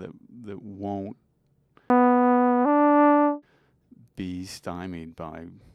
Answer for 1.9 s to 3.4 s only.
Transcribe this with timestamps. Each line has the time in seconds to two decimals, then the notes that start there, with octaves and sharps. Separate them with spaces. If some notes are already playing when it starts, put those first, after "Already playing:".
Already playing: B3
2.65 D4